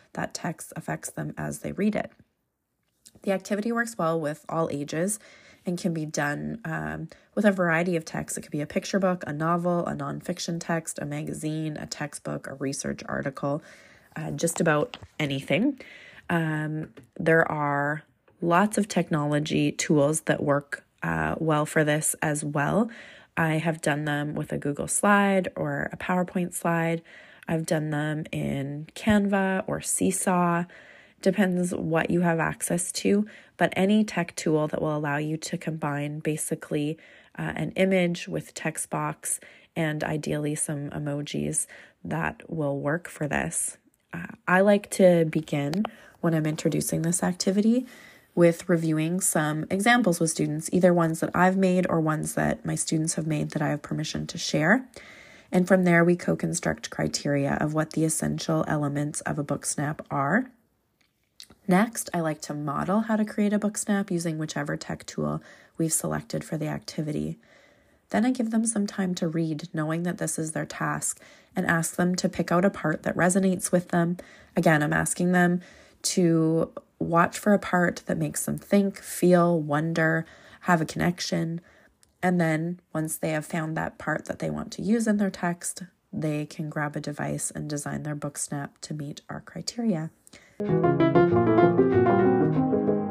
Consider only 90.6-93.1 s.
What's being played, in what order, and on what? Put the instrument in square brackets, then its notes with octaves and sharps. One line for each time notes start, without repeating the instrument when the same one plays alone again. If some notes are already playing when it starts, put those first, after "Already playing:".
Already playing: [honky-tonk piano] G#3
[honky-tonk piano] E3 [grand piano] F#4
[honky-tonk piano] C#3 [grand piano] F4
[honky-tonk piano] C#3 [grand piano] E4
[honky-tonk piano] F3 [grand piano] F4
[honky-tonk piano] A#2 [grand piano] F4
[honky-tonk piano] A3 [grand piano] E4
[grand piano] F4
[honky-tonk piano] F3
[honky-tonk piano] C4 [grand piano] G4
[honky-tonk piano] A#2 [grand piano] F#4
[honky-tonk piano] G3 [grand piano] F4
[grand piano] F#4
[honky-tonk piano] C4
D#3
C4
G#3
G#3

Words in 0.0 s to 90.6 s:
that text affects them as they read it. The activity works well with all ages and can be done um, with a variety of texts. It could be a picture book, a novel, a nonfiction text, a magazine, a textbook, a research article, uh, just about anything. Um, there are lots of technology tools that work uh, well for this as well. I have done them with a Google slide or a PowerPoint slide. I've done them in Canva or Seesaw depends what you have access to, but any tech tool that will allow you to combine basically uh, an image with text box and ideally some emojis that will work for this. Uh, I like to begin when I'm introducing this activity with reviewing some examples with students, either ones that I've made or ones that my students have made that I have permission to share. And from there, we co construct criteria of what the essential elements of a book snap are Next, I like to model how to create a book snap using whichever tech tool we've selected for the activity. Then I give them some time to read, knowing that this is their task, and ask them to pick out a part that resonates with them. Again, I'm asking them to watch for a part that makes them think, feel, wonder, have a connection. And then once they have found that part that they want to use in their text, they can grab a device and design their book snap to meet our criteria.